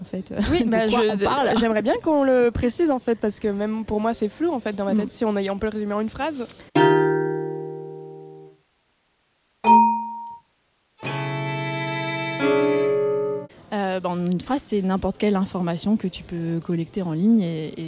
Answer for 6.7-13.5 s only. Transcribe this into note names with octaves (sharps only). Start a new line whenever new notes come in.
D#3 F4 G4
A3 G4 A5 A#5
B1 C#3 E4 A4 G#5
C#4 D4 G#4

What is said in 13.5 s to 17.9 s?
Euh, ben, une phrase, c'est n'importe quelle information que tu peux collecter en ligne et,